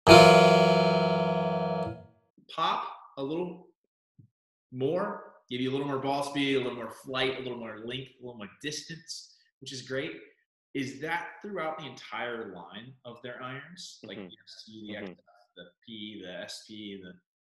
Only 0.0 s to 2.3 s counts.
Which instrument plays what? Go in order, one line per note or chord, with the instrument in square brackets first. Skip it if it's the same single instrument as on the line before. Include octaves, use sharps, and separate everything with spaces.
[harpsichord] F#2 E3 F4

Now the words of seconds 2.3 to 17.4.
pop a little more, give you a little more ball speed, a little more flight, a little more length, a little more distance, which is great. Is that throughout the entire line of their irons, like Mhm. the ST, the. XF, the P, the SP, the